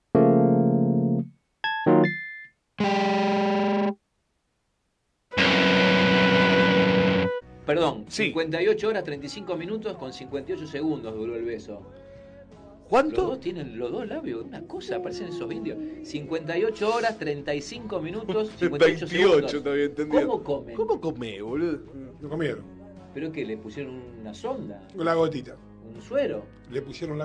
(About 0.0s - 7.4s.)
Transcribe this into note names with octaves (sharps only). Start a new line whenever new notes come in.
C#3 F3 A3 A#3
A5 G#6
D#3 F#3 A#3 F4
A6 C7
G#3 G4
C2 F#2 B4